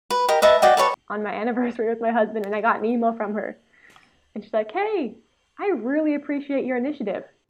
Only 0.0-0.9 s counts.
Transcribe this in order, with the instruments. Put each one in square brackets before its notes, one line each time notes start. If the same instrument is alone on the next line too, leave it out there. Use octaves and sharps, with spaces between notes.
[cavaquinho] B4
G4 A#4 D#5
B4 D#5 E5 A5
F#4 D5 D#5 G5
A4 B4 C#5 A5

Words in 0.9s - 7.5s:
on my anniversary with my husband, and I got an email from her. And she's like, Hey, I really appreciate your initiative.